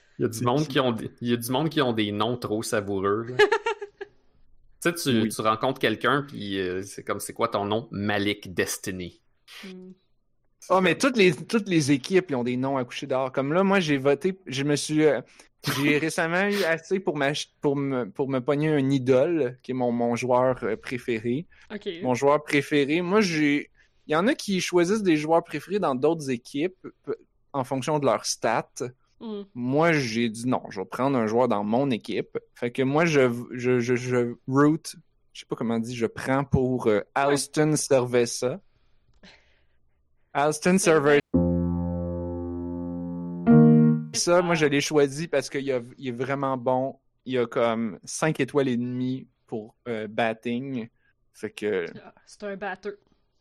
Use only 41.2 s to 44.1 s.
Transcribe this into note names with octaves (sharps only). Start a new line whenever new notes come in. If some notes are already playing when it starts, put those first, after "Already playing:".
F2
D#3 A#3